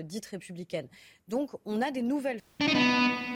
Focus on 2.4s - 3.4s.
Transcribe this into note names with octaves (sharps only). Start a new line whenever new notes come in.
D4
D#4
B3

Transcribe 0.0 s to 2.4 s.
dite républicaine. Donc on a des nouvelles